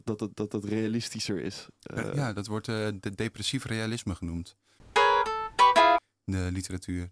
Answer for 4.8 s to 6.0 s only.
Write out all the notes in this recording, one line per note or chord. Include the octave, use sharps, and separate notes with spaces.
G#4 A#4 B4 C#5
A4
G4 B4 B5 C#6
E4 F4 G#4 F5